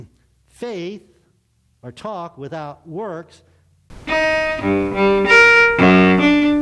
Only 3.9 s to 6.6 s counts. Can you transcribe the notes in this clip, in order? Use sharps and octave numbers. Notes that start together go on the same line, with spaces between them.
D#4
G2
G3
A#4
F#2
D4